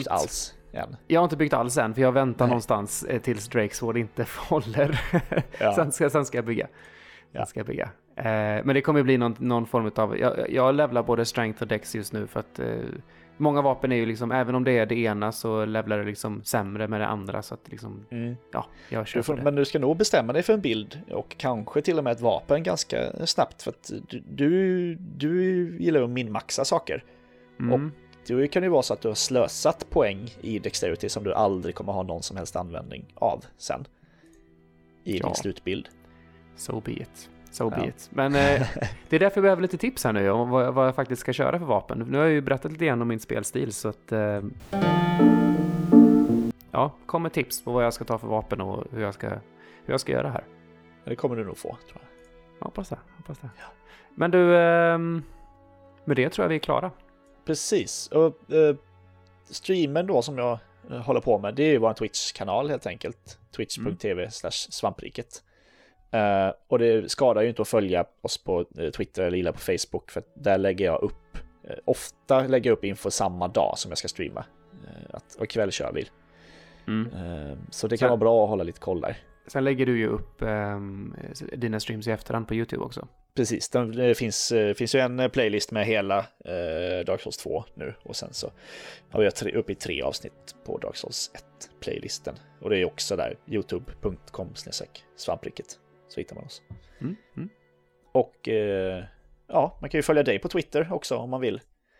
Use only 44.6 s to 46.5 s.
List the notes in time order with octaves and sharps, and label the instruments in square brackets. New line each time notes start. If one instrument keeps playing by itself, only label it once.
[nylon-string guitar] G3
[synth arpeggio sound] D#3 [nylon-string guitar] F3
[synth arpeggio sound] A#3 D4 A4
D#3
A#3 D4 A4
A#2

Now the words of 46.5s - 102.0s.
ja, kom med tips på vad jag ska ta för vapen och hur jag ska, hur jag ska göra här. Det kommer du nog få, tror jag. Hoppas det. Hoppas det. Men du, ehm, med det tror jag vi är klara. Precis. Och eh, streamen då som jag eh, håller på med, det är ju vår Twitch-kanal helt enkelt. Twitch.tv slash svampriket. Eh, och det skadar ju inte att följa oss på eh, Twitter eller gilla på Facebook för där lägger jag upp, eh, ofta lägger jag upp info samma dag som jag ska streama. Eh, att, och kväll kör vi. Mm. Så det kan vara bra att hålla lite koll där. Sen lägger du ju upp eh, dina streams i efterhand på YouTube också. Precis, det finns, finns ju en playlist med hela Dark Souls 2 nu och sen så har vi tre, uppe i tre avsnitt på Dark Souls 1-playlisten. Och det är också där, youtube.com svampriket, så hittar man oss. Mm, mm. Och eh, ja, man kan ju följa dig på Twitter också om man vill.